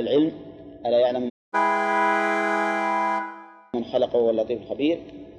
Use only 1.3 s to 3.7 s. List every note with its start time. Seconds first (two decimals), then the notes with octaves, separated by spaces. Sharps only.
1.54 G#3 E4 G#4 B4 G5